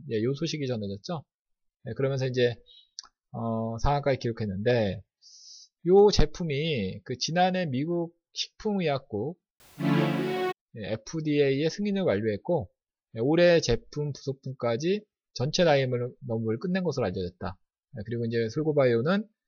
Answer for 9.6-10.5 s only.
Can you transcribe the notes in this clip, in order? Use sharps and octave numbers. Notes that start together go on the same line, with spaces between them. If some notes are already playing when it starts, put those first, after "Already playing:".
D3 F3 A3 C#4 E4
F#4